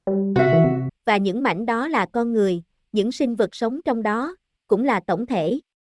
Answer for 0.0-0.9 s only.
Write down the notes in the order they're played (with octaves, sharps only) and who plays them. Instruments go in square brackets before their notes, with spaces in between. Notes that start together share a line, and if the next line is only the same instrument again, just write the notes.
[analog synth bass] G3
[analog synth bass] C3 [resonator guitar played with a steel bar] F#4 E5
[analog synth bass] E3
C3